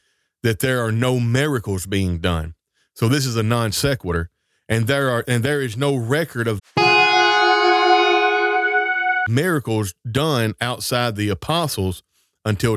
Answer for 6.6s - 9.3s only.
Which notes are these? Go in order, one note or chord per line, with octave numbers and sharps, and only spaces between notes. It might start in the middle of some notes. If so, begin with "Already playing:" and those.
F4 G#4 F#5